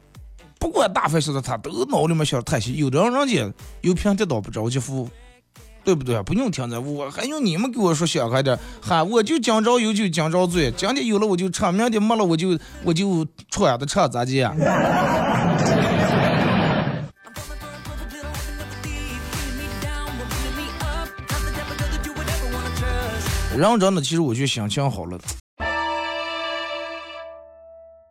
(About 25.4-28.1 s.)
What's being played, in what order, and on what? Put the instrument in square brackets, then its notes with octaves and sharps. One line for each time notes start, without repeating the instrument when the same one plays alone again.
[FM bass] D2 [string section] E4 D5 [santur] E5 A5 A#5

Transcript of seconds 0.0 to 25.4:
不管大凡小的，他都脑里面想的太细。有的人人家有平跌倒不着急扶，对不对？不用听着，我还用你们给我说想开点，哈，我就讲着有就讲着嘴，今天有了我就吃，明天没了我就我就穿的吃，咋地？人真的，其实我觉得心情好了，